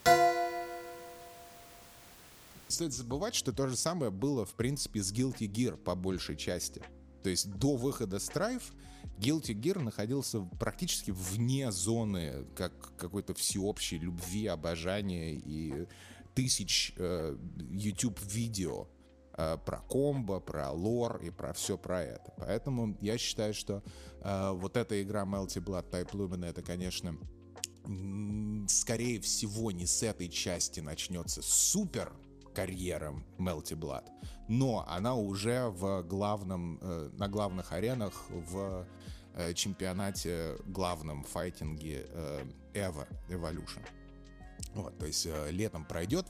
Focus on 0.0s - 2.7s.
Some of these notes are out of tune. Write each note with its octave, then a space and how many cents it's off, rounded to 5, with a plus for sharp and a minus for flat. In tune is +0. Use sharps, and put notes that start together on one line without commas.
F4 -15 B4 +0 F5 +0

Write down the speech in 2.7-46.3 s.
стоит забывать, что то же самое было, в принципе, с Guilty Gear по большей части. То есть до выхода Strife Guilty Gear находился практически вне зоны как какой-то всеобщей любви, обожания и тысяч э, YouTube-видео э, про комбо, про лор и про все про это. Поэтому я считаю, что э, вот эта игра Melty Blood Type Lumen это, конечно, скорее всего, не с этой части начнется супер карьера Melty Blood, но она уже в главном, э, на главных аренах в э, чемпионате главном файтинге э, Ever Evolution. Вот, то есть э, летом пройдет,